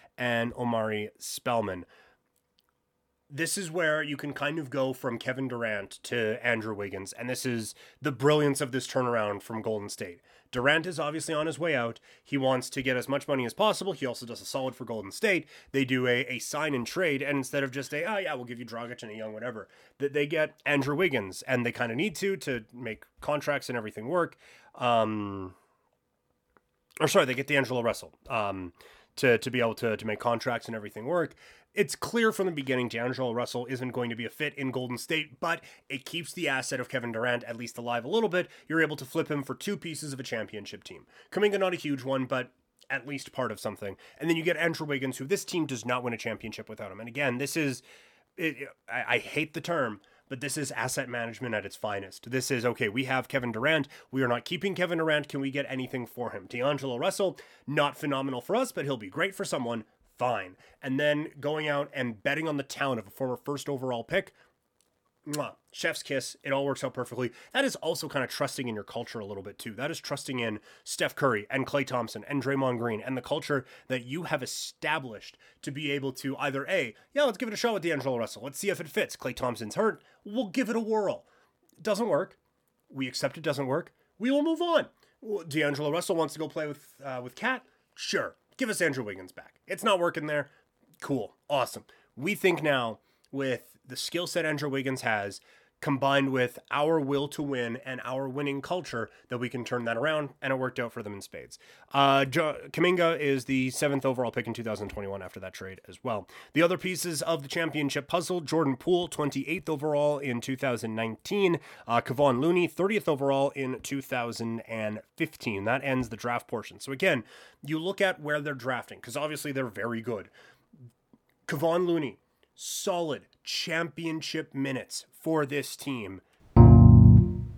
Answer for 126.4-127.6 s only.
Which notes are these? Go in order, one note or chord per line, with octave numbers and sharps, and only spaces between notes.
C2 F#2 A#2 D3 F#3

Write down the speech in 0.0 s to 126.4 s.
and Omari Spellman this is where you can kind of go from Kevin Durant to Andrew Wiggins, and this is the brilliance of this turnaround from Golden State. Durant is obviously on his way out. He wants to get as much money as possible. He also does a solid for Golden State. They do a, a sign and trade, and instead of just a, oh yeah, we'll give you Dragic and a young whatever, that they get Andrew Wiggins, and they kind of need to to make contracts and everything work. Um, or sorry, they get D'Angelo Russell. Um, to, to be able to, to make contracts and everything work. It's clear from the beginning D'Angelo Russell isn't going to be a fit in Golden State, but it keeps the asset of Kevin Durant at least alive a little bit. You're able to flip him for two pieces of a championship team. Kuminga, not a huge one, but at least part of something. And then you get Andrew Wiggins, who this team does not win a championship without him. And again, this is, it, I, I hate the term, but this is asset management at its finest. This is okay, we have Kevin Durant. We are not keeping Kevin Durant. Can we get anything for him? D'Angelo Russell, not phenomenal for us, but he'll be great for someone. Fine. And then going out and betting on the talent of a former first overall pick, mwah, chef's kiss. It all works out perfectly. That is also kind of trusting in your culture a little bit too. That is trusting in Steph Curry and Klay Thompson and Draymond Green and the culture that you have established to be able to either A, yeah, let's give it a shot with D'Angelo Russell. Let's see if it fits. Klay Thompson's hurt. We'll give it a whirl. It doesn't work. We accept it doesn't work. We will move on. D'Angelo Russell wants to go play with uh, with KAT. Sure. Give us Andrew Wiggins back. It's not working there. Cool. Awesome. We think now with the skill set Andrew Wiggins has, combined with our will to win and our winning culture that we can turn that around and it worked out for them in spades. Uh, jo- Kuminga is the seventh overall pick in 2021 after that trade as well. The other pieces of the championship puzzle jordan poole 28th overall in 2019 uh, kevon looney 30th overall in 2015 that ends the draft portion. So again you look at where they're drafting because obviously they're very good. Kevon looney solid championship minutes for this team,